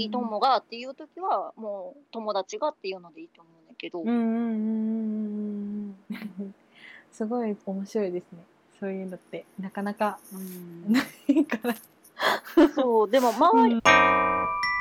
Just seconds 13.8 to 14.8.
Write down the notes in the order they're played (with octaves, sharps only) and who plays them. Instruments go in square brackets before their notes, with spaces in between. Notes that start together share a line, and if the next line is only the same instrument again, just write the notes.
[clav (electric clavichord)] F#2 C4 D#4 [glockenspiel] B5 D6 D7
[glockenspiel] B6